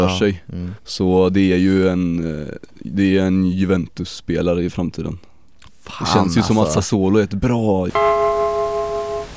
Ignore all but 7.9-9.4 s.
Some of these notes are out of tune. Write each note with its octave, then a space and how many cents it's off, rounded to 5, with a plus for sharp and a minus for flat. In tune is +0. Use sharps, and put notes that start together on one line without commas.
G#4 +0 E5 +30 C6 +15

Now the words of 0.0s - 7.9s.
ja. sig. mm. Så det är ju en, eh, det är en Juventus-spelare i framtiden. Fan, det känns ju som att alltså. Sassuolo är ett bra